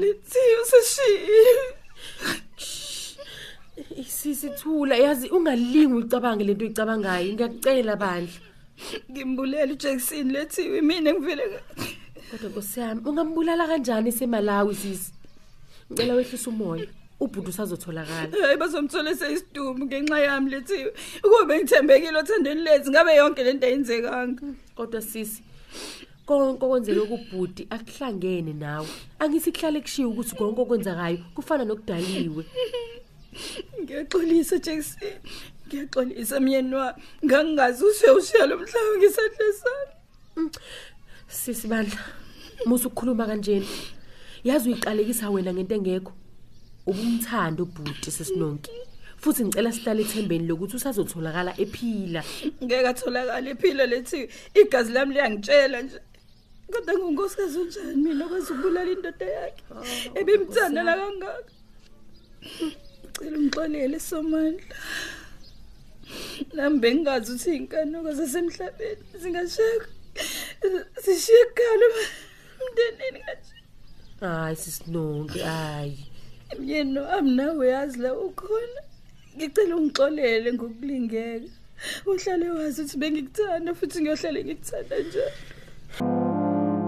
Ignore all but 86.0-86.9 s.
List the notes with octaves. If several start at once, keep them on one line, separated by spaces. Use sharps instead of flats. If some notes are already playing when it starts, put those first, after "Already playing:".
Already playing: G#2 F3 B3
D4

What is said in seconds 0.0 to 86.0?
lethiwe seshiye Sisi thula yazi ungalingi uyicabange lento oyicabangayo. Ngiyakucela bandla. ngimbulela uJackson lethiwe mina ngivele Kodwa Nkosi yami, ungambulala kanjani eseMalawi sisi? Ngicela wehlisa umoya. Ubhudu usazotholakala. hayi bazomthola seyisidumbu ngenxa yami lethiwe ukuba bengithembekile othandeni lezi ngabe yonke lento ayenzekanga Kodwa sisi konke okwenzeke kubhudi akuhlangene nawe. Angithi kuhlale kushiya ukuthi konke okwenzakayo kufana nokudaliwe. ngiyaxolisa Jackson ngiyaxolisa myeni wami ngangingazi usuyawushiya lo mhlaba ngesandla sami Sisi bandla, musu ukukhuluma kanjeni. Yazi uyiqalekisa wena ngento engekho. Ubumthanda ubhuti sesinonke. Futhi ngicela sihlale ethembeni lokuthi usazotholakala ephila. ngeke atholakala ephila lethiwe igazi lami liyangitshela nje kodwa ngunkosikazi unjani mina okwazi ukubulala indoda yakhe ebimthandela kangaka cela ungixolele somandla nami bengingazi ukuthi iy'nkanuko zasemhlabeni zingashaka zishiye ekhala emndenini kanje Hayi sisinonke, hayi. Myeni wami nawe yazi la ukhona ngicela ungixolele ngokulingeka uhlale wazi ukuthi bengikuthanda futhi ngiyohlale ngikuthanda njalo